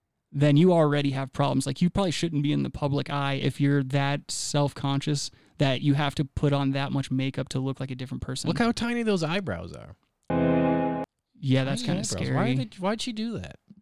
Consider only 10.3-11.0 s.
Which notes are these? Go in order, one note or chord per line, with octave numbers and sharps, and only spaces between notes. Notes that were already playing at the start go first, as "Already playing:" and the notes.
Already playing: E2 C3 E3 G#3 C4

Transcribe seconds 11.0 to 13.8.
yeah, that's kind of scary. Why did they, why'd she do that?